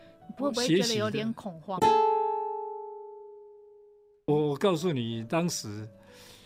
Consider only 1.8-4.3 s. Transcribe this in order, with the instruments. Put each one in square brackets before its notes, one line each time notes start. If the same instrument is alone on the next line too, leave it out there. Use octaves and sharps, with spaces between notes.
[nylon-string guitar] G#4 A4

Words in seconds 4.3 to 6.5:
我告诉你，当时，